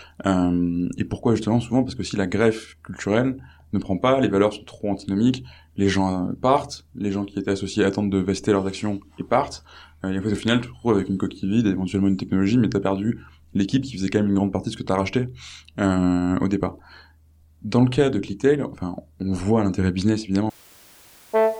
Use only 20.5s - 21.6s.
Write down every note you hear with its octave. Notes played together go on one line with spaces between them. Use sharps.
A3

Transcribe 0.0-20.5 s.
Euh, et pourquoi justement Souvent? Parce que si la greffe culturelle ne prend pas, les valeurs sont trop antinomiques, les gens euh, partent, les gens qui étaient associés attendent de vester leurs actions et partent. Euh, et en fait, au final, tu te retrouves avec une coquille vide, éventuellement une technologie, mais tu as perdu l'équipe qui faisait quand même une grande partie de ce que tu as racheté euh, au départ. Dans le cas de Clicktail, enfin, on voit l'intérêt business évidemment.